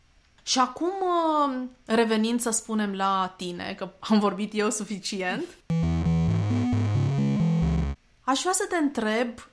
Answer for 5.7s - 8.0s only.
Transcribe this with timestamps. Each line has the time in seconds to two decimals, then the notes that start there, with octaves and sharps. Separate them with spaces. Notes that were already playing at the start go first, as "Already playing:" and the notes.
Already playing: E3
5.83 E2
6.05 E3
6.28 G#2
6.50 B3
6.72 G#2
6.95 C#3
7.18 G#3
7.40 E3
7.62 C#2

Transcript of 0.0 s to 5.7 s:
Și acum, revenind să spunem la tine, că am vorbit eu suficient,